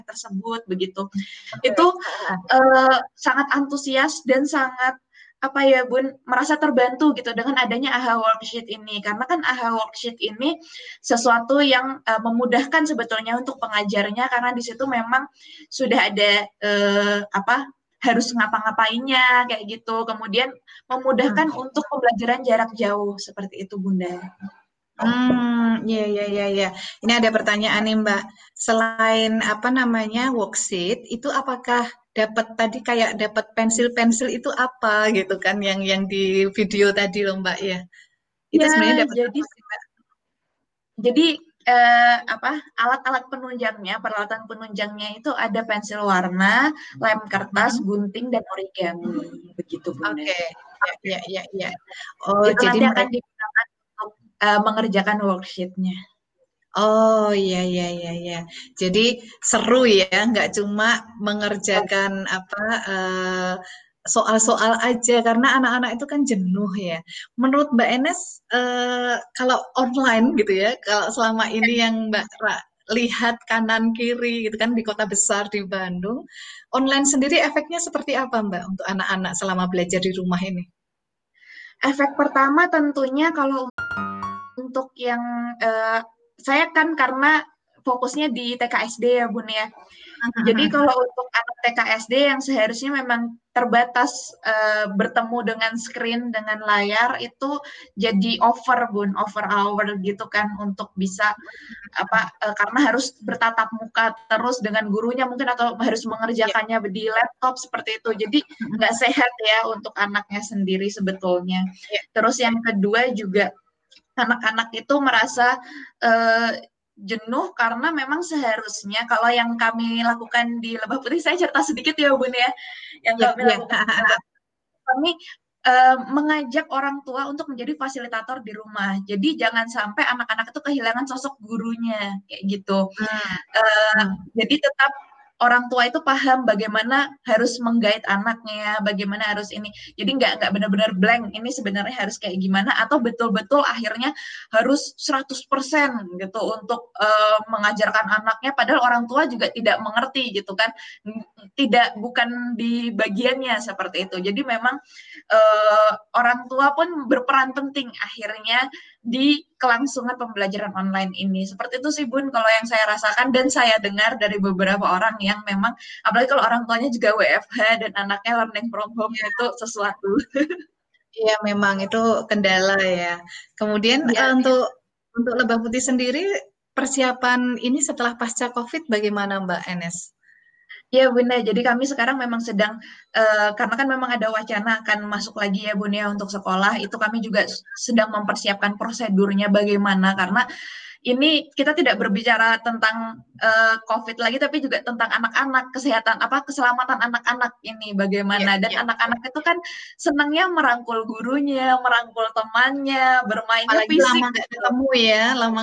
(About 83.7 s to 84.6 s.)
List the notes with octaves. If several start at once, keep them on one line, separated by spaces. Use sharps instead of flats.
F6
F6
G2 D#6
C#6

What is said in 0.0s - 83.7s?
tersebut begitu. Itu uh, sangat antusias dan sangat apa ya Bun merasa terbantu gitu dengan adanya AHA Worksheet ini karena kan AHA Worksheet ini sesuatu yang uh, memudahkan sebetulnya untuk pengajarnya karena di situ memang sudah ada uh, apa harus ngapa-ngapainnya kayak gitu kemudian memudahkan hmm. untuk pembelajaran jarak jauh seperti itu Bunda. Hmm, ya ya ya ya. Ini ada pertanyaan nih Mbak. Selain apa namanya worksheet, itu apakah dapat tadi kayak dapat pensil-pensil itu apa gitu kan yang yang di video tadi loh Mbak ya. Itu ya, sebenarnya dapat jadi apa, Jadi eh, apa alat-alat penunjangnya, peralatan penunjangnya itu ada pensil warna, lem kertas, hmm. gunting dan origami begitu Oke. Okay. Ya, ya ya ya. Oh, itu jadi nanti akan digunakan untuk uh, mengerjakan worksheetnya. Oh iya iya iya iya. Jadi seru ya, nggak cuma mengerjakan apa uh, soal-soal aja karena anak-anak itu kan jenuh ya. Menurut Mbak Enes uh, kalau online gitu ya, kalau selama ini yang Mbak Ra lihat kanan kiri gitu kan di kota besar di Bandung, online sendiri efeknya seperti apa Mbak untuk anak-anak selama belajar di rumah ini? Efek pertama tentunya kalau